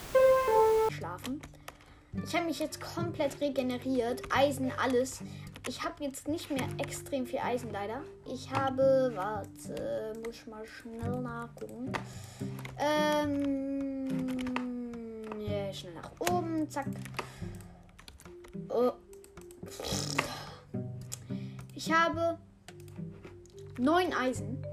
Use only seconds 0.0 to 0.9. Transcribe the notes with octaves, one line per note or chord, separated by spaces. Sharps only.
C5
A4